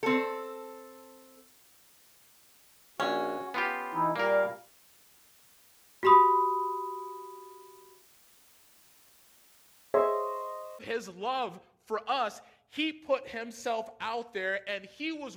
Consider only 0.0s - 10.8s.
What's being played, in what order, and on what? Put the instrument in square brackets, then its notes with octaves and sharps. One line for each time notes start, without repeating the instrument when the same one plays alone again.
[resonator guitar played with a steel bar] C4 A4
[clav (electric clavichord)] A#1 [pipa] C#4 [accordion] F#4
[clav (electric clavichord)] B3 F4 G4 [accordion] C6
[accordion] E3 D#4 E4
[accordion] A#2 G3 F5 [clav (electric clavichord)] A#3 A#4
[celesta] F#4 G4 B5 C6 D#6
[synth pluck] G#4 C#5 E5 [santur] C5 D#5 C#6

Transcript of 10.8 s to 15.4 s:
his love for us, he put himself out there and he was